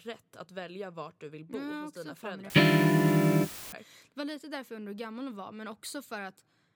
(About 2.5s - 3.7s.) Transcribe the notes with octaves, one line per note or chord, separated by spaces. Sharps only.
D#3 E3 G3 D4 E4 F4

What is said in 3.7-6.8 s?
Det. det var lite därför jag undrade hur gammal hon var men också för att